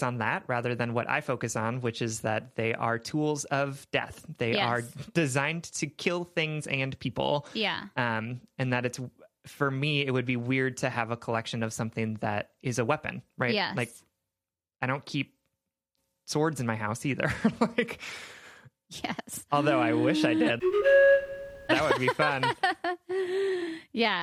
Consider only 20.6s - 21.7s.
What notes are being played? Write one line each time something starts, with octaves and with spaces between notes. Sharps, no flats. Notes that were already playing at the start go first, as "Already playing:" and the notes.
F#4
G#4
C#5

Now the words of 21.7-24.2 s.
That would be fun. Yeah.